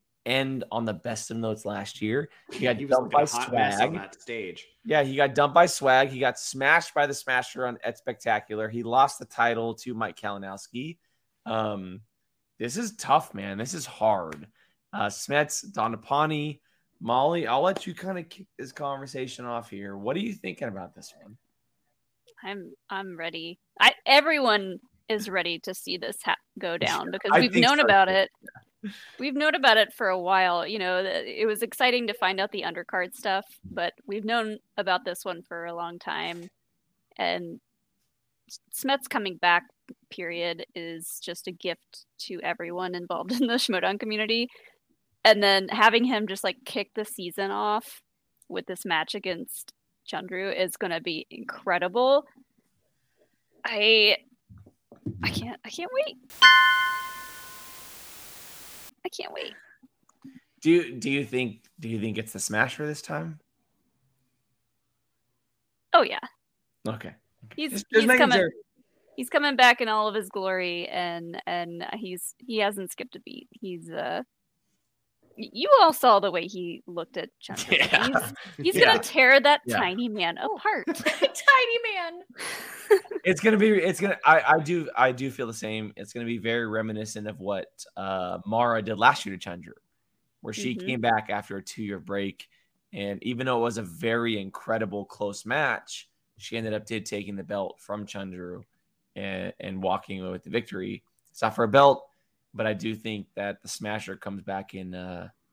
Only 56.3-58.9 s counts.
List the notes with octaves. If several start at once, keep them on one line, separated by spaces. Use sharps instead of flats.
C6 F#6 A6 C7